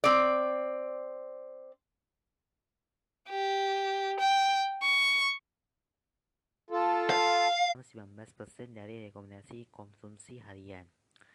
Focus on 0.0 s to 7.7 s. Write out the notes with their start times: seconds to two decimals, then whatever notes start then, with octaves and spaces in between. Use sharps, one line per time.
0.04 C4 D5
3.30 G4
4.20 G5
4.82 C#6
6.70 F4 A4
7.10 F5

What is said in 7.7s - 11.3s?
19% dari rekomendasi konsumsi harian.